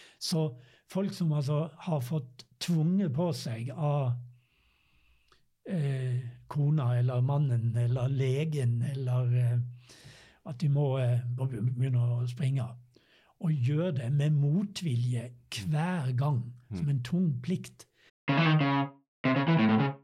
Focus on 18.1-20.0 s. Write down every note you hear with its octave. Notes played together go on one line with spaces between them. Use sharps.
C#3
E3
D#3
C#3
C3
C#3
E3
A2
A2
C#3